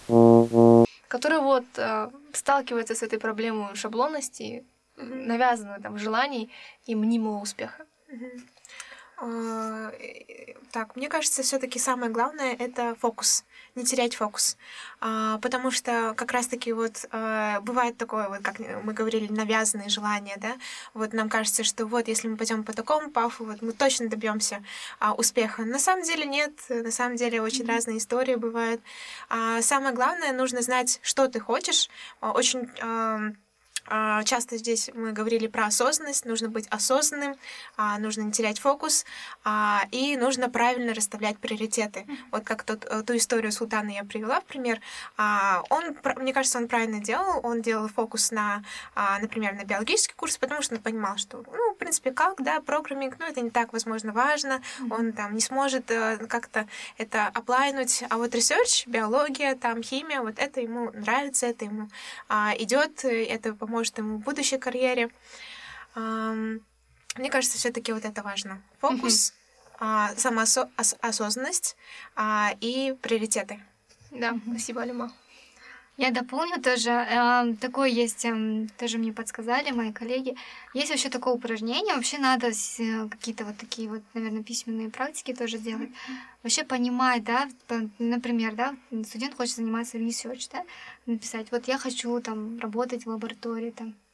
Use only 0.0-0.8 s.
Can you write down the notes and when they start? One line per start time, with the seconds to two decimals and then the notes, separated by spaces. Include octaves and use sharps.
0.10 A#2
0.53 A#2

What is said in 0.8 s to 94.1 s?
которые вот э, сталкиваются с этой проблемой шаблонности, mm-hmm. навязанного там желаний и мнимого успеха. Mm-hmm. Так, мне кажется, все-таки самое главное это фокус, не терять фокус, а, потому что как раз-таки вот а, бывает такое вот, как мы говорили, навязанные желания, да, вот нам кажется, что вот если мы пойдем по такому пафу, вот мы точно добьемся успеха. На самом деле нет, на самом деле очень mm-hmm. разные истории бывают. Самое главное нужно знать, что ты хочешь, очень А, часто здесь мы говорили про осознанность, нужно быть осознанным, а, нужно не терять фокус, а, и нужно правильно расставлять приоритеты. Вот как тот, э, ту историю Султана я привела в пример. Он, мне кажется, он правильно делал, он делал фокус на, например, на биологический курс, потому что он понимал, что, ну, в принципе, как, да, программинг, ну, это не так, возможно, важно, он там не сможет э, как-то это оплайнуть, а вот research, биология, там, химия, вот это ему нравится, это ему идет, это поможет поможет ему в будущей карьере. Мне кажется, все-таки вот это важно. Фокус, mm-hmm. самоосознанность и приоритеты. Да, спасибо, Алима. Я дополню тоже. Э, такое есть, э, тоже мне подсказали мои коллеги. Есть вообще такое упражнение. Вообще надо э, какие-то вот такие вот, наверное, письменные практики тоже делать. Вообще понимать, да, например, да, студент хочет заниматься research, да, написать, вот я хочу там работать в лаборатории, там,